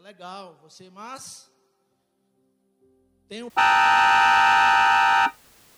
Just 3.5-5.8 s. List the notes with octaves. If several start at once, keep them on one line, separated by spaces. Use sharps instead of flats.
G5 A5 A#5 D#6 E6 F#6